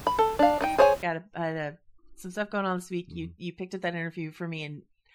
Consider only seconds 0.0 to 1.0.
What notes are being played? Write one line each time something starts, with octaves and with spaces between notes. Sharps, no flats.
B5
A4
D4 F5
D4 D#4 G5
G#4 C5 C#5 F5 G#5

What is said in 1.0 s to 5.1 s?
I had, a, I had a, some stuff going on this week. You Mm-hmm. you picked up that interview for me and